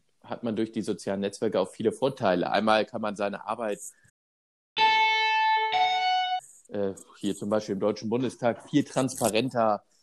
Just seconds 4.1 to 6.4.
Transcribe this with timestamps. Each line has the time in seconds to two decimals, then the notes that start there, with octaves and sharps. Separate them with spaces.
4.78 A4
5.73 F#5